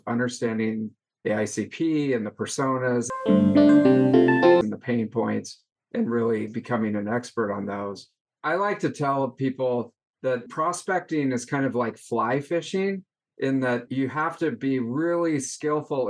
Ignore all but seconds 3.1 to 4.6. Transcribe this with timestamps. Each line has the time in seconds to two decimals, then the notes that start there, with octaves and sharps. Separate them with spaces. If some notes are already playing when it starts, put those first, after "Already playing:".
Already playing: C5
3.26 G2 D3 A3
3.55 D3 A3 D4
3.69 C5
3.85 C3 G3 D4
4.13 C3 A3 F4
4.28 A5
4.42 F3 C4 F4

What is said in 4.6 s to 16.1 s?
and the pain points and really becoming an expert on those. I like to tell people that prospecting is kind of like fly fishing in that you have to be really skillful